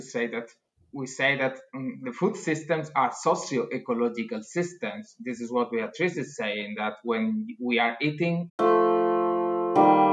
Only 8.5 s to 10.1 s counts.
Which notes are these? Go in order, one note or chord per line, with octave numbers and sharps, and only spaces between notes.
F3 A3
D#3 G3 A#3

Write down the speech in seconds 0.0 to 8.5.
say that we say that um, the food systems are socio-ecological systems. This is what Beatrice is saying, that when we are eating,